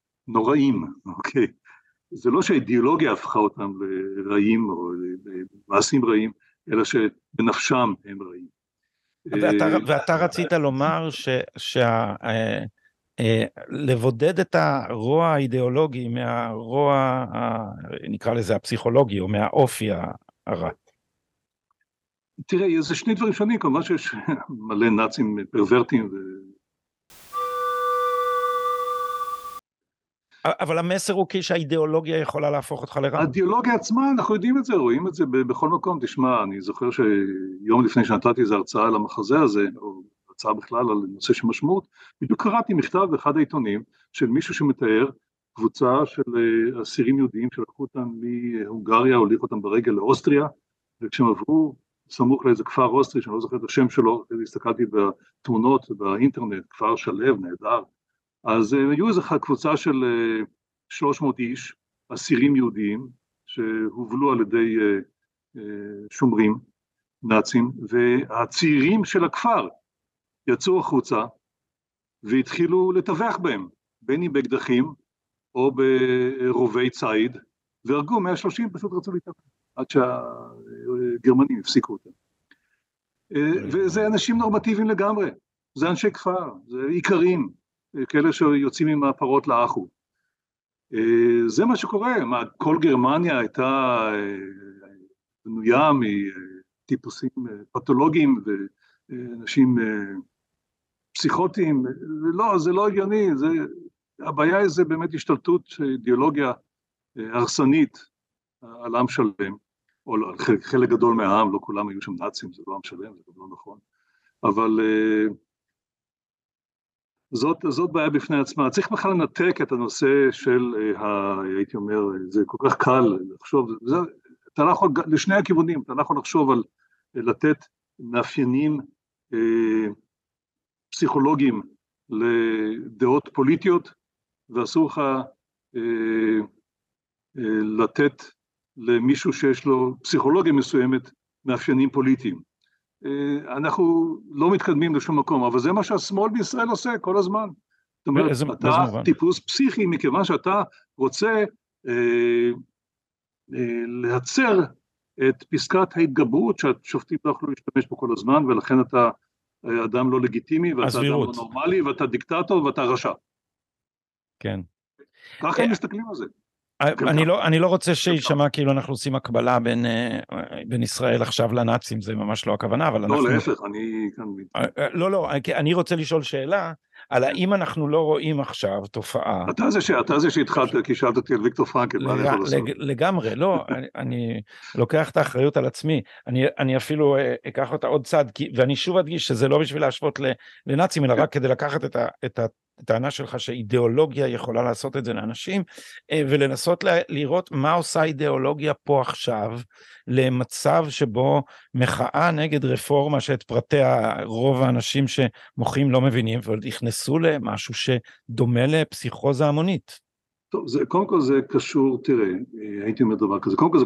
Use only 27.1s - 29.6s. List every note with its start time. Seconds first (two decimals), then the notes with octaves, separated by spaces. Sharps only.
27.33 B4 D6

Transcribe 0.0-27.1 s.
נוראים, אוקיי? זה לא שהאידיאולוגיה הפכה אותם לרעים או למעשים רעים, אלא שבנפשם הם רעים. ואתה, אה, ואתה רצית לומר ש, שה, אה, אה, לבודד את הרוע האידיאולוגי מהרוע, נקרא לזה הפסיכולוגי, או מהאופי הרע. תראה, זה שני דברים שונים, כמובן שיש מלא נאצים פרוורטים.